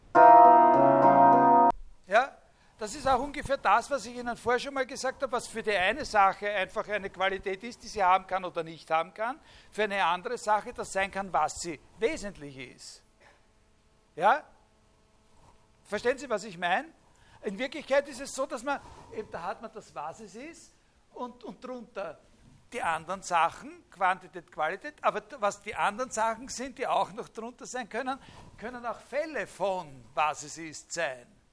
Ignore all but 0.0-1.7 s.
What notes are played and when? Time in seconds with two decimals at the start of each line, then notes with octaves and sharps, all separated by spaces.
0.15 E3 D#4 F4
0.44 B3
0.74 C#3
1.02 G3 D#4 F4
1.32 B3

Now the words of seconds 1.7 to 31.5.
Ja? Das ist auch ungefähr das, was ich Ihnen vorher schon mal gesagt habe, was für die eine Sache einfach eine Qualität ist, die sie haben kann oder nicht haben kann, für eine andere Sache das sein kann, was sie wesentlich ist. Ja? Verstehen Sie, was ich meine? In Wirklichkeit ist es so, dass man, eben da hat man das, was es ist, und, und drunter die anderen Sachen, Quantität, Qualität, aber was die anderen Sachen sind, die auch noch drunter sein können, können auch Fälle von, was es ist, sein.